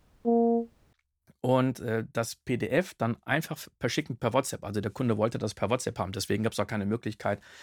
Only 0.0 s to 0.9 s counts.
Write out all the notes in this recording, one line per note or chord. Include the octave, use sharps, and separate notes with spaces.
A#3